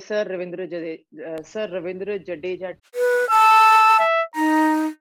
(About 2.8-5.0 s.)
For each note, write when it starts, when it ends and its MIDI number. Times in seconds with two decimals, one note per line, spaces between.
2.95 3.28 71
3.30 4.02 81
3.30 3.97 88
3.99 4.23 76
4.36 4.87 63
4.36 4.75 82